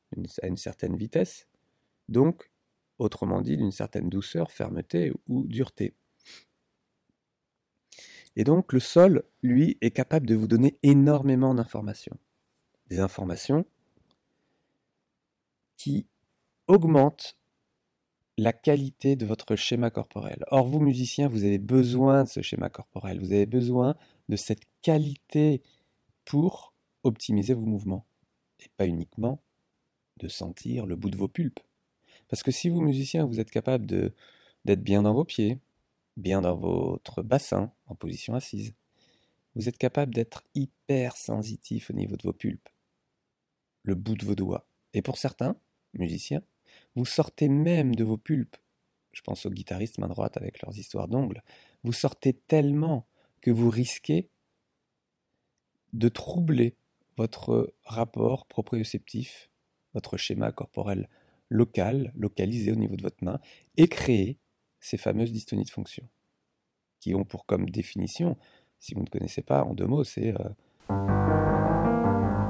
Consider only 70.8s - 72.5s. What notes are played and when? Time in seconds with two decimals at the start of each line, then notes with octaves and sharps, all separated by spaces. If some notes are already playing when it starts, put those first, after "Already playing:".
70.89 G2
71.08 G1
71.28 D#3
71.47 G#1
71.66 E3
71.85 A#3
72.04 G2
72.23 G#1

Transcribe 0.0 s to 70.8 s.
à une certaine vitesse, donc, autrement dit, d'une certaine douceur, fermeté ou dureté. Et donc le sol, lui, est capable de vous donner énormément d'informations. Des informations qui augmentent la qualité de votre schéma corporel. Or, vous, musiciens, vous avez besoin de ce schéma corporel, vous avez besoin de cette qualité pour optimiser vos mouvements, et pas uniquement de sentir le bout de vos pulpes. Parce que si vous, musiciens, vous êtes capable d'être bien dans vos pieds, bien dans votre bassin, en position assise, vous êtes capable d'être hyper sensitif au niveau de vos pulpes, le bout de vos doigts. Et pour certains, musiciens, vous sortez même de vos pulpes, je pense aux guitaristes main droite avec leurs histoires d'ongles, vous sortez tellement que vous risquez de troubler votre rapport proprioceptif, votre schéma corporel local, localisé au niveau de votre main, et créer ces fameuses dystonies de fonction, qui ont pour comme définition, si vous ne connaissez pas, en deux mots, c'est euh,